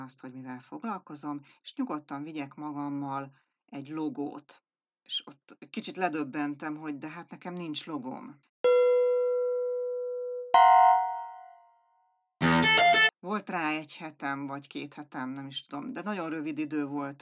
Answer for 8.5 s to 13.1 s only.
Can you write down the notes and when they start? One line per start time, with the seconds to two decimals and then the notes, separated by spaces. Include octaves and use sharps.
8.64 B4
10.54 F5 F#5 A#5 C6
12.42 E2
12.64 A4
12.79 F5
12.94 A4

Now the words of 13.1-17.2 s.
Volt rá egy hetem, vagy két hetem, nem is tudom, de nagyon rövid idő volt